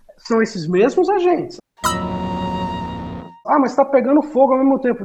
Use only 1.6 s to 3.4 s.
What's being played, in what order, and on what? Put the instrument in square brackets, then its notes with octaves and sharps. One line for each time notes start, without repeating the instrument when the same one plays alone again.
[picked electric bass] D1 F2 A#2 [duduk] F#3 [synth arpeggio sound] D#5 B5 E6 [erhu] A#5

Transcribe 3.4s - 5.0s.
Ah, mas está pegando fogo ao mesmo tempo.